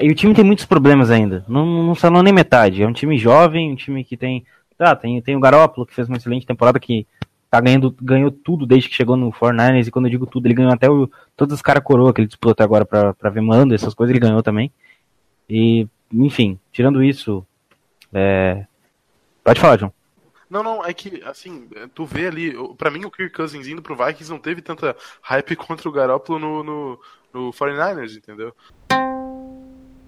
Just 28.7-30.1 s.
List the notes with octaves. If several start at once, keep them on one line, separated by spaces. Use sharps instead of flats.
C4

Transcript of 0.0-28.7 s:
e o time tem muitos problemas ainda. Não, não sanou nem metade. É um time jovem, um time que tem. Tá, tem, tem o Garópolo, que fez uma excelente temporada, que tá ganhando, ganhou tudo desde que chegou no 49ers, e quando eu digo tudo, ele ganhou até o, todos os caras coroa que ele disputou até agora pra, pra ver mando, essas coisas ele ganhou também. E, enfim, tirando isso, é... pode falar, João. Não, não, é que, assim, tu vê ali, para mim o Kirk Cousins indo pro Vikings não teve tanta hype contra o Garoppolo no, no, no 49ers, entendeu?